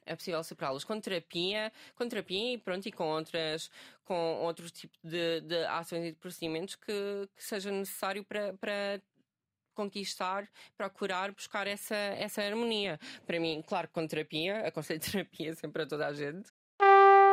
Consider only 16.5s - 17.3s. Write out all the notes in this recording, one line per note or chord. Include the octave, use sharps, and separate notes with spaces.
G4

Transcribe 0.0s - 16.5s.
É possível superá-los com terapia, com terapia e pronto, e com outras, com outros tipos de, de ações e de procedimentos que, que seja necessário para, para conquistar, procurar buscar essa, essa harmonia. Para mim, claro, com terapia, aconselho terapia sempre a toda a gente.